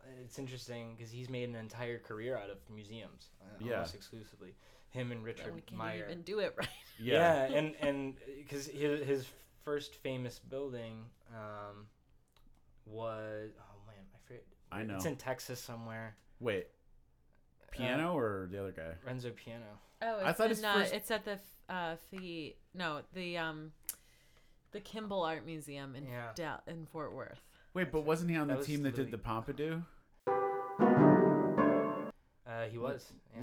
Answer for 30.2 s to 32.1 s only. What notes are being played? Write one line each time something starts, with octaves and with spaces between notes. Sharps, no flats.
G4 B4
G#3 A#3 B3 F4 F#4 B4
D3 E3 F#3 G3 D#4 E4
A3 D4 C5 C#5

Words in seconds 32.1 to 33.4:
Uh, he was yeah.